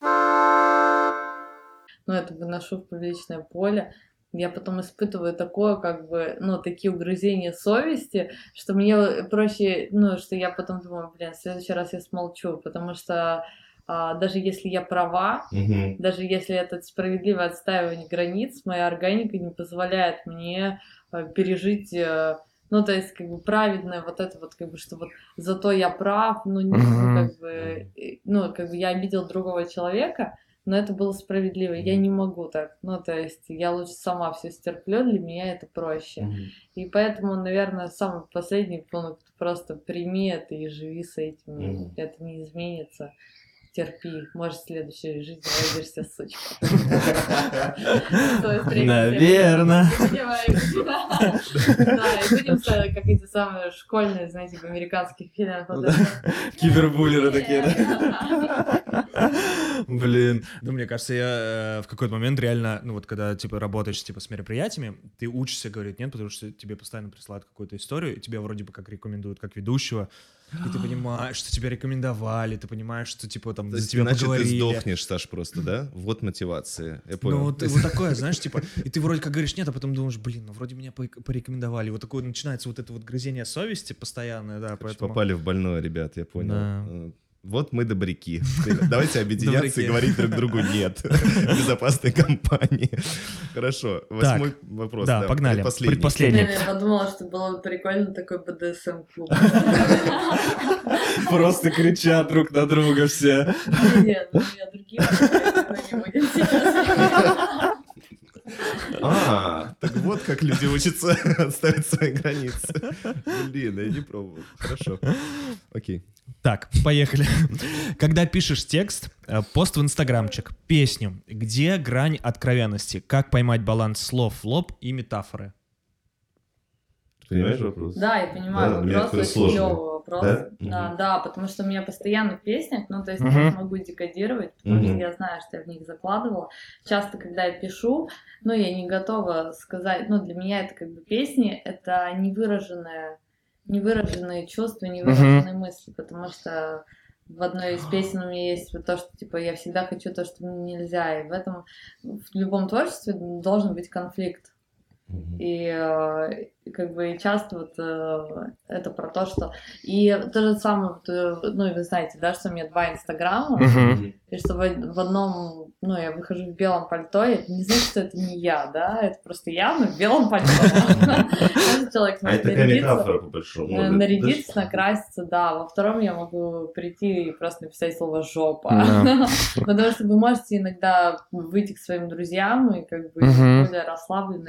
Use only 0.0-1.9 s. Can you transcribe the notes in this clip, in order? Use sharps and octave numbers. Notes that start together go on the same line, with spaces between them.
D4 F4 A4 C5